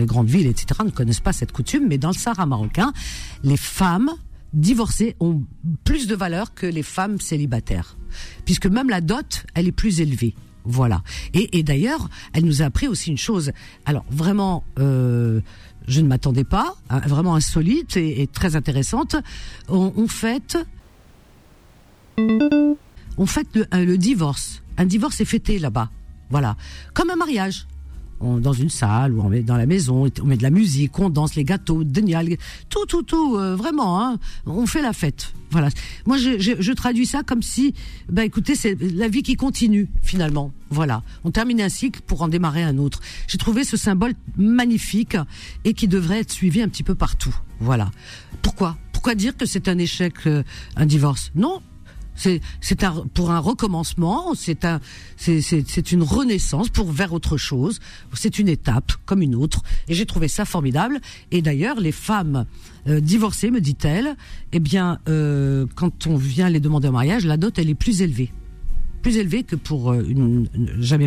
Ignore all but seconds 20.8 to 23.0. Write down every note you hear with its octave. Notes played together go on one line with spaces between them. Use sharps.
A3
A3
D4
D4